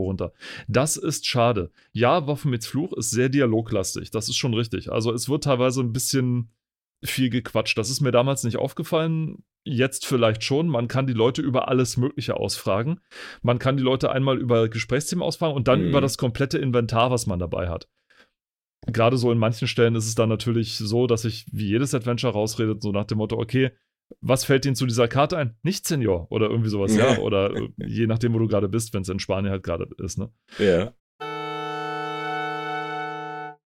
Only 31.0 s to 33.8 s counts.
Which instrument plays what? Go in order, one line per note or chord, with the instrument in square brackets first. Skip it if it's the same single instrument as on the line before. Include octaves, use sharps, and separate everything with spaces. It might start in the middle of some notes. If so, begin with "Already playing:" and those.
[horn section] D#3 A4 F#5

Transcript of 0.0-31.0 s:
runter. Das ist schade. Ja, Waffen mit Fluch ist sehr dialoglastig, das ist schon richtig. Also es wird teilweise ein bisschen viel gequatscht. Das ist mir damals nicht aufgefallen. Jetzt vielleicht schon. Man kann die Leute über alles Mögliche ausfragen. Man kann die Leute einmal über Gesprächsthemen ausfragen und dann mhm. über das komplette Inventar, was man dabei hat gerade so in manchen Stellen ist es dann natürlich so, dass sich wie jedes Adventure rausredet, so nach dem Motto, okay, was fällt Ihnen zu dieser Karte ein? Nicht Senior oder irgendwie sowas, ja. Oder äh, je nachdem, wo du gerade bist, wenn es in Spanien halt gerade ist, ne? Ja.